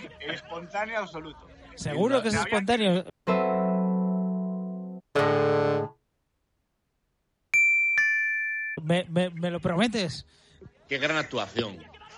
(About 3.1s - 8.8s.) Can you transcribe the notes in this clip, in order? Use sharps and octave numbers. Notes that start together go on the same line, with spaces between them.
F#3 C4 A4 B4 C5 E5
A2 D3 G#3
D7
A6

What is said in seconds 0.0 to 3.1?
espontáneo absoluto. Seguro que es espontáneo.